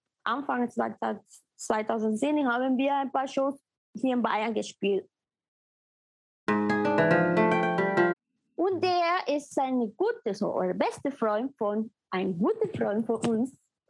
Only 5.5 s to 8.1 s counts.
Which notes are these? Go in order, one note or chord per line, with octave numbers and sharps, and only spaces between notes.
G#2
G#4
D4
E3
F3
A3
G5
G5
G3
F3